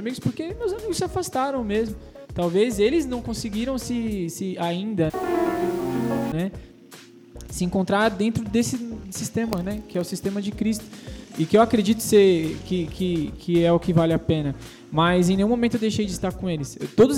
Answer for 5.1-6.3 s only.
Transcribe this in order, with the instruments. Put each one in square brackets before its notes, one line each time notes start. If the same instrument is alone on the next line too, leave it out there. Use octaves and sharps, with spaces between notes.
[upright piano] A3 F#4
F4
A3 E4
F#3 F4
F#3
C3
A#3
C#4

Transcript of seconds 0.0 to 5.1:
amigos porque meus amigos se afastaram mesmo. Talvez eles não conseguiram se, se ainda,